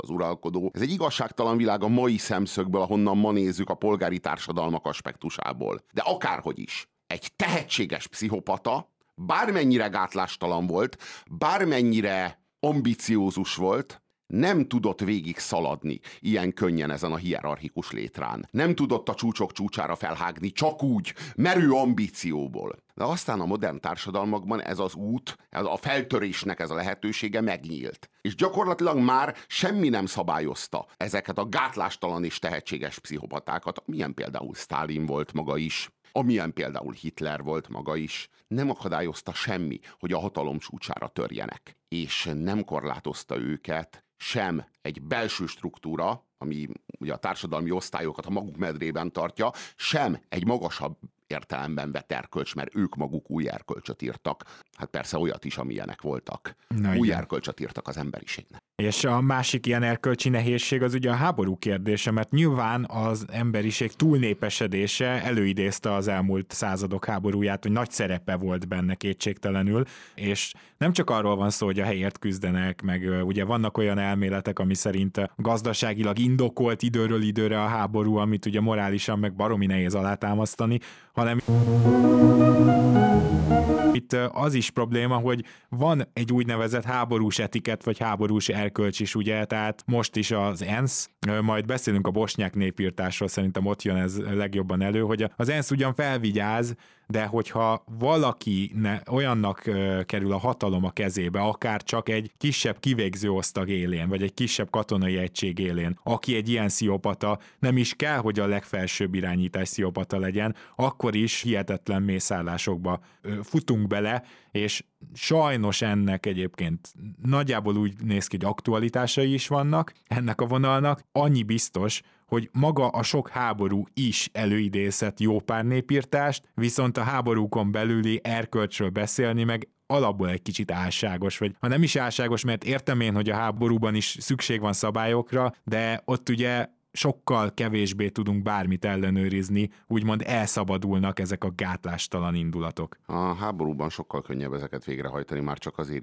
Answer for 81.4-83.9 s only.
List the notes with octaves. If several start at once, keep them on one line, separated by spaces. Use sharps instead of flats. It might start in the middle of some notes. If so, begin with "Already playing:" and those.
A#2
A#2
B3 F#4
D#4
B2
D#4 D#5
B2
F5
B2
G#3 F#5
D#2
D#2
A#3 F5
D#4
F#5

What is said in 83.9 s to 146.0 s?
itt az is probléma, hogy van egy úgynevezett háborús etiket, vagy háborús erkölcs is, ugye, tehát most is az ENSZ, majd beszélünk a bosnyák népírtásról, szerintem ott jön ez legjobban elő, hogy az ENSZ ugyan felvigyáz, de hogyha valaki ne, olyannak kerül a hatalom a kezébe, akár csak egy kisebb kivégző osztag élén, vagy egy kisebb katonai egység élén, aki egy ilyen sziopata, nem is kell, hogy a legfelsőbb irányítás sziopata legyen, akkor is hihetetlen mészállásokba futunk bele, és sajnos ennek egyébként nagyjából úgy néz ki, hogy aktualitásai is vannak ennek a vonalnak. Annyi biztos, hogy maga a sok háború is előidézhet jó pár népírtást, viszont a háborúkon belüli erkölcsről beszélni meg alapból egy kicsit álságos, vagy ha nem is álságos, mert értem én, hogy a háborúban is szükség van szabályokra, de ott ugye sokkal kevésbé tudunk bármit ellenőrizni, úgymond elszabadulnak ezek a gátlástalan indulatok. A háborúban sokkal könnyebb ezeket végrehajtani, már csak azért